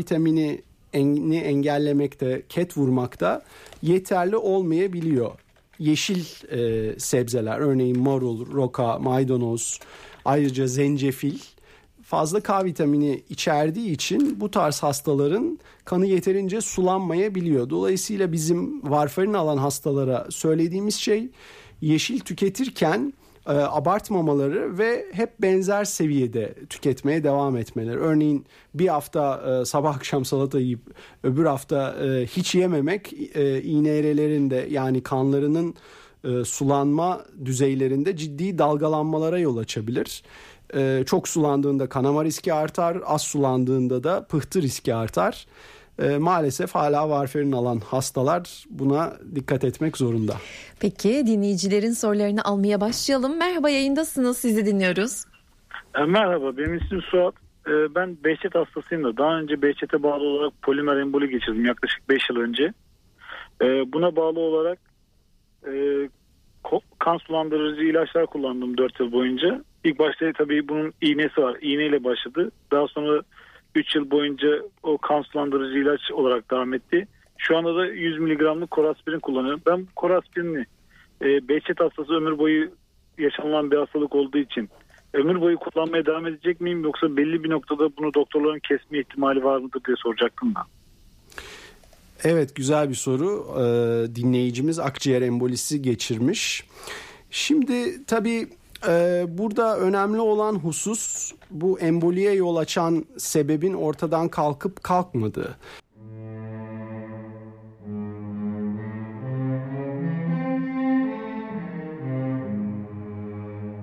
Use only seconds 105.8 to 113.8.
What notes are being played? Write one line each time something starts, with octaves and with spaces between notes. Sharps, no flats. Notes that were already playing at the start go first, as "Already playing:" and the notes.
A2
G#2
G#2
A2
C3
C#3
E3
C4
C4
A3
D#3
C3
G#2